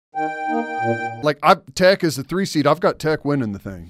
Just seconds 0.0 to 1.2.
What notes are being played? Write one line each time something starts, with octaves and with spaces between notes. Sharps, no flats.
D#3 G5
A#3 D#4
A#2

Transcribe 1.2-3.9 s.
Like I, Tech is the three seed. I've got Tech winning the thing.